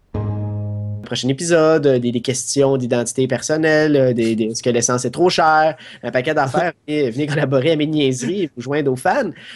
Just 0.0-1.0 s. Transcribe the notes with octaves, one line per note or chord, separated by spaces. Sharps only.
G#2 G#3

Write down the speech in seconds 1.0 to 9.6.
prochain épisode, des, des questions d'identité personnelle, des, des- est-ce que l'essence est trop chère, un paquet d'affaires. venez, venez collaborer à mes niaiseries et vous joindre aux fans.